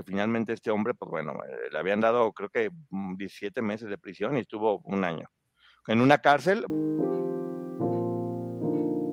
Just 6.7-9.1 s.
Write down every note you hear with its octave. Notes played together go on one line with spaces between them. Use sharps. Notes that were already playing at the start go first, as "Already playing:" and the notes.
Already playing: D#3 G#3 D#4
F3 C4 G4
A#2 F3 C4
D3 F3 A#3 D#4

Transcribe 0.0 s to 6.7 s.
finalmente este hombre, pues bueno, eh, le habían dado creo que 17 mm, meses de prisión y estuvo un año en una cárcel,